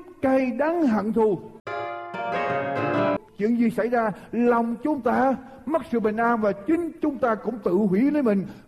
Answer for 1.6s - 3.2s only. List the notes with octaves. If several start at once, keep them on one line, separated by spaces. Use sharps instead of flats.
F4 G#4 D5
A#3 D5
G#4 C5 C#5 D#5
C#3
A#2 D3 G#4 C5
G3 G#3 D4 E4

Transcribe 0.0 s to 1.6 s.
cay đắng, hận thù,